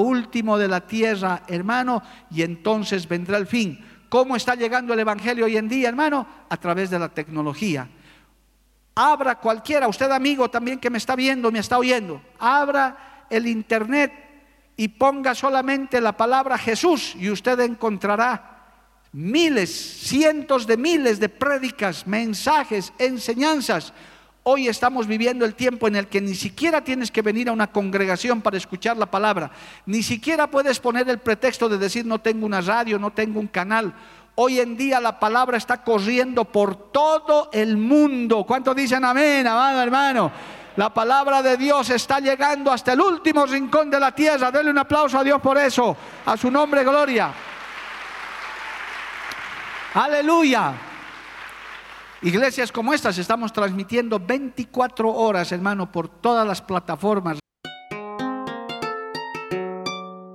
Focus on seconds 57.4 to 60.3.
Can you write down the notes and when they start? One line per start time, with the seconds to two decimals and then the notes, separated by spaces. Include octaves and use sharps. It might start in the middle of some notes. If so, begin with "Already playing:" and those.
57.65 F#5
57.91 G#3
58.19 C4
58.47 A#3
58.69 F5
58.82 A4
59.15 A#5
59.35 A4
59.51 F#3
59.86 D6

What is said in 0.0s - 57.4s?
último de la tierra, hermano, y entonces vendrá el fin. ¿Cómo está llegando el evangelio hoy en día, hermano? A través de la tecnología. Abra cualquiera, usted amigo también que me está viendo, me está oyendo, abra el internet y ponga solamente la palabra Jesús y usted encontrará miles, cientos de miles de prédicas, mensajes, enseñanzas. Hoy estamos viviendo el tiempo en el que ni siquiera tienes que venir a una congregación para escuchar la palabra, ni siquiera puedes poner el pretexto de decir no tengo una radio, no tengo un canal. Hoy en día la palabra está corriendo por todo el mundo. ¿Cuánto dicen amén, amado hermano? La palabra de Dios está llegando hasta el último rincón de la tierra. Denle un aplauso a Dios por eso. A su nombre, gloria. Aleluya. Iglesias como estas estamos transmitiendo 24 horas, hermano, por todas las plataformas,